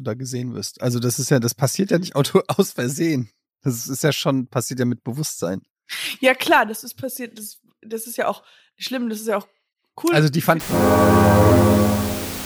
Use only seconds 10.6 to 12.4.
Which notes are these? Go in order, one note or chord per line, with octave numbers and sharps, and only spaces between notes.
F2 G#2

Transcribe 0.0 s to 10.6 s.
da gesehen wirst. Also, das ist ja, das passiert ja nicht auto aus Versehen. Das ist ja schon, passiert ja mit Bewusstsein. Ja, klar, das ist passiert, das, das ist ja auch schlimm, das ist ja auch cool. Also, die fand